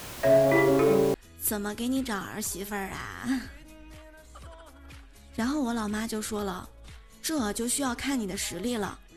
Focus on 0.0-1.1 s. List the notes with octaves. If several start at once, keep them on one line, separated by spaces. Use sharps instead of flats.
C#3 C#5 E5
C#4
E4 G4
C#4
F4 A4
G3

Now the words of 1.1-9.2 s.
怎么给你找儿媳妇儿啊？”然后我老妈就说了：“这就需要看你的实力了。”